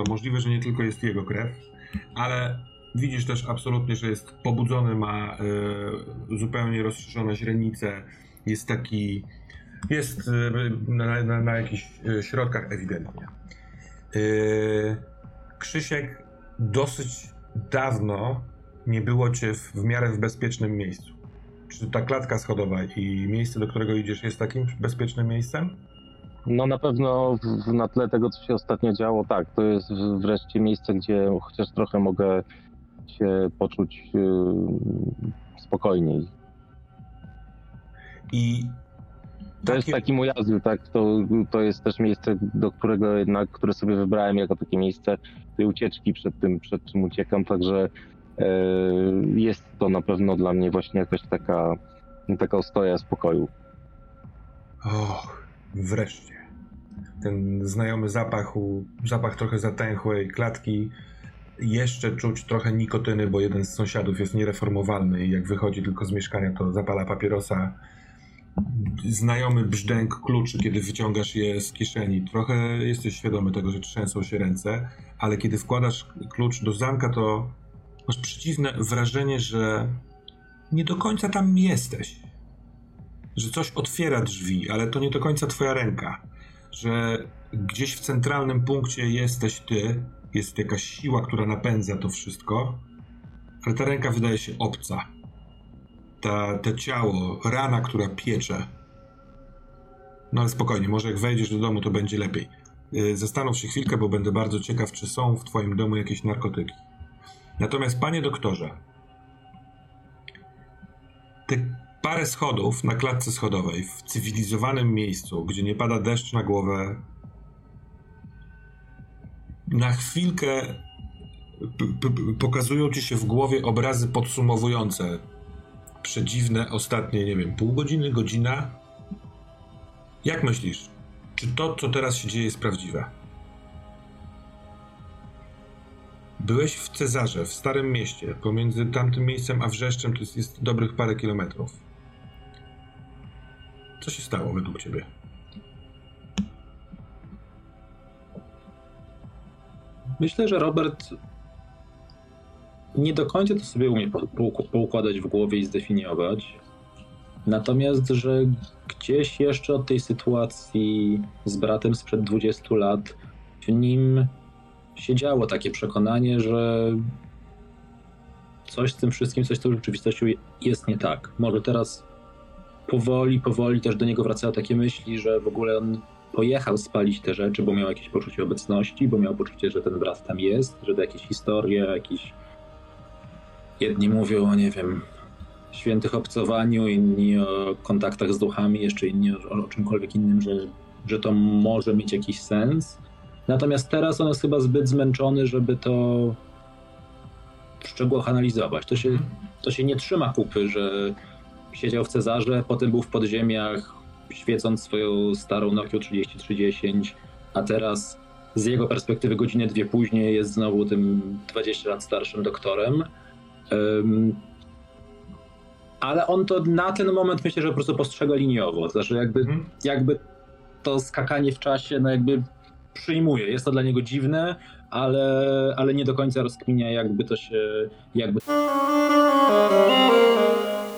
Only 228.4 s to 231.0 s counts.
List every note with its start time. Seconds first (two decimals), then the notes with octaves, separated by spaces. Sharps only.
228.49 D4
228.68 C#4
228.89 D4
229.09 D4
229.29 C#4
229.49 G#3
229.69 G3
229.89 C4
230.09 A#3
230.36 G#3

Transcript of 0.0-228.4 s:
możliwe, że nie tylko jest jego krew, ale widzisz też absolutnie, że jest pobudzony, ma y, zupełnie rozszerzone źrenice, jest taki, jest y, na, na, na, jakichś e, środkach ewidentnie. Y, Krzysiek, dosyć dawno nie było cię w, w miarę w bezpiecznym miejscu. Czy ta klatka schodowa i miejsce, do którego idziesz, jest takim bezpiecznym miejscem? No na pewno w, na tle tego, co się ostatnio działo, tak, to jest wreszcie miejsce, gdzie chociaż trochę mogę się poczuć yy, spokojniej. I to jest taki mój azyl, tak? To, to jest też miejsce, do którego jednak, które sobie wybrałem jako takie miejsce tej ucieczki przed tym, przed czym uciekam, także yy, jest to na pewno dla mnie właśnie jakaś taka, taka ostoja spokoju. Och, wreszcie ten znajomy zapach, zapach trochę zatęchłej klatki. Jeszcze czuć trochę nikotyny, bo jeden z sąsiadów jest niereformowalny i jak wychodzi tylko z mieszkania, to zapala papierosa. Znajomy brzdęk kluczy, kiedy wyciągasz je z kieszeni. Trochę jesteś świadomy tego, że trzęsą się ręce, ale kiedy wkładasz klucz do zamka, to masz przeciwne wrażenie, że nie do końca tam jesteś. Że coś otwiera drzwi, ale to nie do końca twoja ręka że gdzieś w centralnym punkcie jesteś ty, jest jakaś siła, która napędza to wszystko, ale ta ręka wydaje się obca. Ta, to ciało, rana, która piecze. No ale spokojnie, może jak wejdziesz do domu, to będzie lepiej. Y, zastanów się chwilkę, bo będę bardzo ciekaw, czy są w twoim domu jakieś narkotyki. Natomiast, panie doktorze, te parę schodów na klatce schodowej w cywilizowanym miejscu, gdzie nie pada deszcz na głowę, na chwilkę pokazują ci się w głowie obrazy podsumowujące przedziwne ostatnie, nie wiem, pół godziny, godzina. Jak myślisz, czy to, co teraz się dzieje, jest prawdziwe? Byłeś w Cezarze, w Starym Mieście. Pomiędzy tamtym miejscem a Wrzeszczem to jest, jest dobrych parę kilometrów. Co się stało według ciebie? Myślę, że Robert nie do końca to sobie umie poukładać w głowie i zdefiniować. Natomiast, że gdzieś jeszcze od tej sytuacji z bratem sprzed 20 lat w nim siedziało takie przekonanie, że coś z tym wszystkim, coś z tą rzeczywistością jest nie tak. Może teraz powoli, powoli też do niego wracały takie myśli, że w ogóle on pojechał spalić te rzeczy, bo miał jakieś poczucie obecności, bo miał poczucie, że ten brat tam jest, że to jakieś historie, jakieś... Jedni mówią o, nie wiem, świętych obcowaniu, inni o kontaktach z duchami, jeszcze inni o, o czymkolwiek innym, że, że to może mieć jakiś sens. Natomiast teraz on jest chyba zbyt zmęczony, żeby to w szczegółach analizować. To się, to się nie trzyma kupy, że siedział w Cezarze, potem był w podziemiach, świecąc swoją starą Nokia 3310, a teraz z jego perspektywy godzinę dwie później jest znowu tym 20 lat starszym doktorem. Um, ale on to na ten moment myślę, że po prostu postrzega liniowo. To znaczy jakby, hmm. jakby to skakanie w czasie, no jakby przyjmuje. Jest to dla niego dziwne, ale, ale nie do końca rozkminia, jakby to, się, jakby